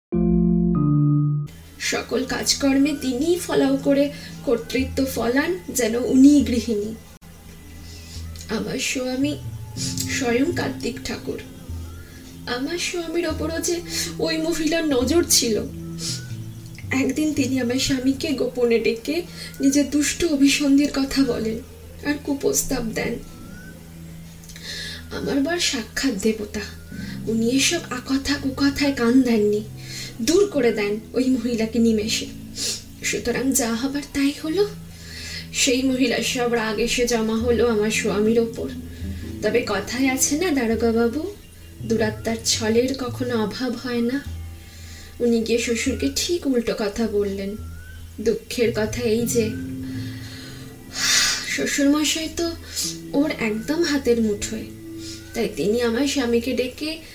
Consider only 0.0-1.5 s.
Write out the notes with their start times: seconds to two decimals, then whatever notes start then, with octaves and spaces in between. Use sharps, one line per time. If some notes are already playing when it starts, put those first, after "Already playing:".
0.12 A#1 F3 A3 F4
0.75 D3 D4 D#6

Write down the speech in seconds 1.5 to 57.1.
সকল কাজকর্মে তিনিই ফলাও করে কর্তৃত্ব ফলান যেন উনি গৃহিণী। আমার স্বামী স্বয়ং কার্তিক ঠাকুর। আমার স্বামীর ওপরও যে ওই মহিলার নজর ছিল। একদিন তিনি আমার স্বামীকে গোপনে ডেকে নিজের দুষ্ট অভিসন্ধির কথা বলেন আর কুপ্রস্তাব দেন। আমার বার সাক্ষাৎ দেবতা, উনি এসব আকথা কুকথায় কান দেননি। দূর করে দেন ওই মহিলাকে নিমেষে। সুতরাং যা হবার তাই হলো। সেই মহিলার সব রাগ এসে জমা হলো আমার স্বামীর ওপর। তবে কথায় আছে না দারোগা বাবু দুরাত্মার ছলের কখনো অভাব হয় না। উনি গিয়ে শ্বশুরকে ঠিক উল্টো কথা বললেন। দুঃখের কথা এই যে, শ্বশুরমশাই তো ওর একদম হাতের মুঠোয়। তাই তিনি আমার স্বামীকে ডেকে